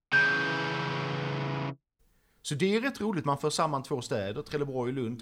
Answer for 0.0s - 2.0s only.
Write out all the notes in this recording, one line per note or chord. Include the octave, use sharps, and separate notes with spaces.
C#3 E3 G6